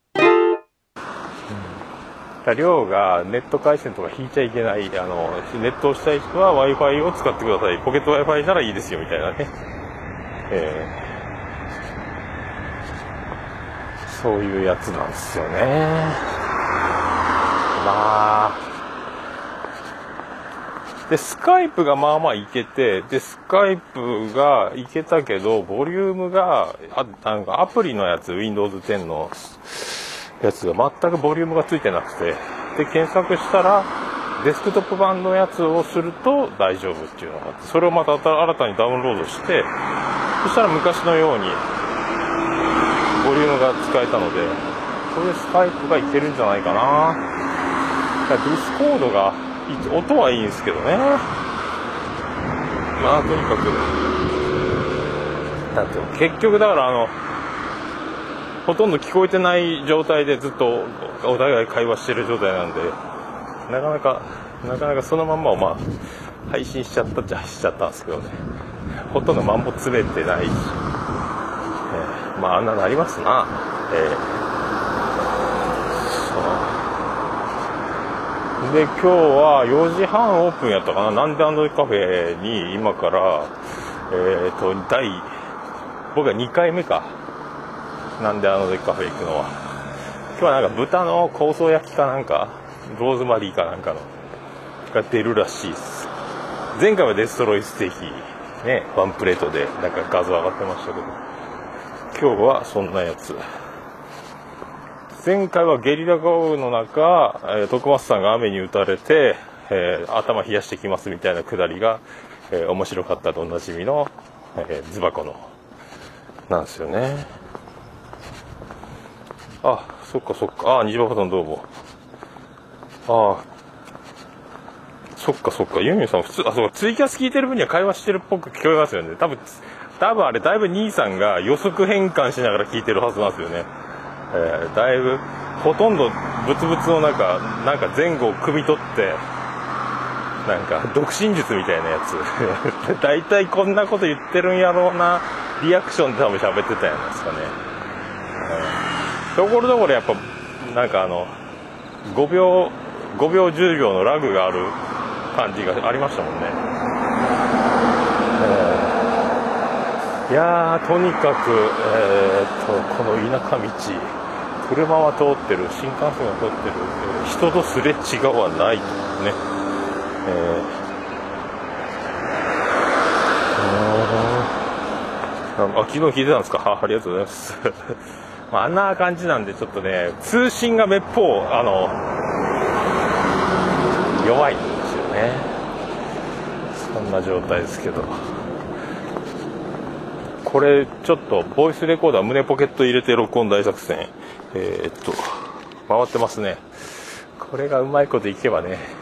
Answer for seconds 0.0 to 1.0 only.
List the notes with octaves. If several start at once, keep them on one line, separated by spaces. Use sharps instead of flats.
F4 G4 A4 D#5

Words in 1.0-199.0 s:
うん、量がネット回線とか引いちゃいけない、あの、ネットをしたい人は Wi-Fi を使ってください。ポケット Wi-Fi ならいいですよ、みたいなね。えそういうやつなんですよねまあ で、スカイプがまあまあいけて、で、スカイプがいけたけど、ボリュームが、あなんかアプリのやつ、Windows 10の やつが全くボリュームがついてなくて、で、検索したら、デスクトップ版のやつをすると大丈夫っていうのがあって、それをまた新たにダウンロードして、そしたら昔のように、ボリュームが使えたので、これでスカイプがいけるんじゃないかな。ディスコードが音はいいんですけどね。まあとにかく。なんて結局だからあのほとんど聞こえてない状態でずっとお互い会話してる状態なんでなかなかなかなかそのまんまをまあ配信しちゃったっちゃしちゃったんですけどね。ほとんどマンボ詰めてないし、えー、まああんななりますな。えー で今日は4時半オープンやったかな。なんでアンドカフェに今からえっ、ー、と第 僕は2回目か。なんであのカフェ行くのは。今日はなんか豚の香草焼きかなんかローズマリーかなんかのが出るらしいです。前回はデストロイステーキねワンプレートでなんか画像上がってましたけど。今日はそんなやつ。前回はゲリラ豪雨の中、えー、徳松さんが雨に打たれて、えー、頭冷やしてきますみたいなくだりが、えー、面白かったとおなじみの、えー、ズバコのなんですよね。あそっかそっか。あ虹パパさんどうも。あそっかそっか。ユンユンさん普通あそうツイキャス聞いてる分には会話してるっぽく聞こえますよね。多分多分あれだいぶ兄さんが予測変換しながら聞いてるはずなんですよね。えー、だいぶほとんどブツブツの中なんか前後を汲み取ってなんか独身術みたいなやつ。大体こんなこと言ってるんやろうなリアクションで多分喋ってたんですかね、ところどころやっぱなんかあの 5秒 5秒10秒のラグがある 感じがありましたもんね、えー、いやとにかく、えー、っとこの田舎道。車は通ってる新幹線が通ってる、えー、人とすれ違わないとね、えー、あ昨日聞いてたんですか？あありがとうございます。まあ、あんな感じなんでちょっとね通信がめっぽうあの弱いんですよね。そんな状態ですけど。これちょっとボイスレコーダー胸ポケット入れて録音大作戦。えー、っと回ってますね。これがうまいこといけばね、